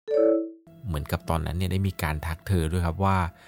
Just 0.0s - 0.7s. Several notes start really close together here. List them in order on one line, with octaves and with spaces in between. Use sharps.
A4 D5 C#5 E4